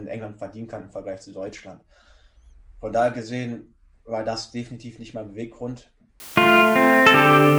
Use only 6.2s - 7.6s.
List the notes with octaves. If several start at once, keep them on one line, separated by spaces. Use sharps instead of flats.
A3 F4
C4
A4
D3 G4